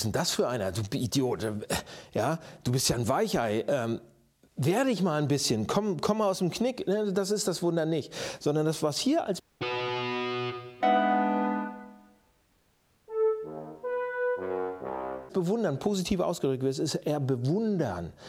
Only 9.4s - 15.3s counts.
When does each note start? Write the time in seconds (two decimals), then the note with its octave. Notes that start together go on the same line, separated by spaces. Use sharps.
9.62 F#4 B4
10.83 G#3 B3 D4 D#4 B4 E5 F#5
13.09 A4
13.43 D#2
13.85 B4
14.38 F#2
14.81 C2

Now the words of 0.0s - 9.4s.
denn das für einer, du Idiot, äh, ja, du bist ja ein Weichei. Ähm, Wehr dich mal ein bisschen, komm, komm mal aus dem Knick. Ne, das ist das Wunder nicht. Sondern das, was hier als